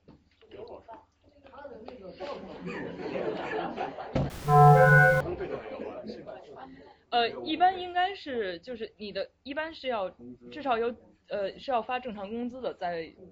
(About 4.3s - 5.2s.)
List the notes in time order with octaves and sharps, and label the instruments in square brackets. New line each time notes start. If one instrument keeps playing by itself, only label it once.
[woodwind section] D3 E3
C5 F#5